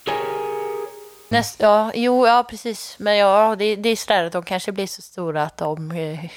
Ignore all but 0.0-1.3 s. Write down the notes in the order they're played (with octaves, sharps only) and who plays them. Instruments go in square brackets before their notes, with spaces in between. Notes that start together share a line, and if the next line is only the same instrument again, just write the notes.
[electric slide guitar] G4 G#4 A#4 C#5 G#5